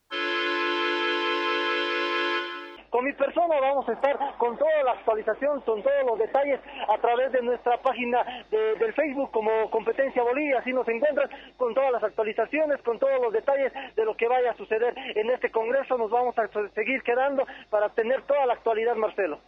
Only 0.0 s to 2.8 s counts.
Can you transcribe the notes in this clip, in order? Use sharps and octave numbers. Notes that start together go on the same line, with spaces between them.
D4 F4 A4 B4 C#5 C6